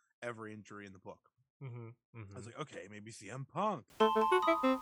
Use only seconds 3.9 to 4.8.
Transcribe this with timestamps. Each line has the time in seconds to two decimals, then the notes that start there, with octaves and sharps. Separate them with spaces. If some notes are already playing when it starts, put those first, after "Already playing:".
4.00 A3 A5 C6
4.16 A3
4.21 A5 C6
4.32 F#4
4.42 E4 B5 D#6
4.63 C4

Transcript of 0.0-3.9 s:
every injury in the book. Mm-hmm, mm-hmm. I was like, okay, maybe CM Punk.